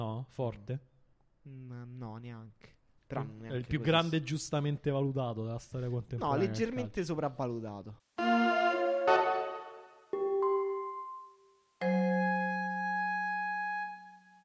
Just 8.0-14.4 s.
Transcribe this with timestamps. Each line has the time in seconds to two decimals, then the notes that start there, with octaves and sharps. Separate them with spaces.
8.18 A#3 F4
8.50 E5
8.69 C#5
9.08 F#4 A4 D#5
10.13 G4
10.42 C6
11.81 F#3 C5 G#5